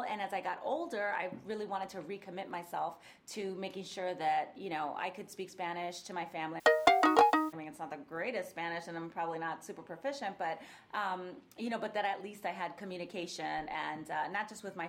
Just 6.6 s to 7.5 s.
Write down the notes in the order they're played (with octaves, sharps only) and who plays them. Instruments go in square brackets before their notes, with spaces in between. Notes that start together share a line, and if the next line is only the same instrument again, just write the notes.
[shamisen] A#4 D#5
G4 F5 F#5
D#4 F#4
A#4 G5 G#5
D#4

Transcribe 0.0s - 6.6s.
And as I got older, I really wanted to recommit myself to making sure that you know I could speak Spanish to my family.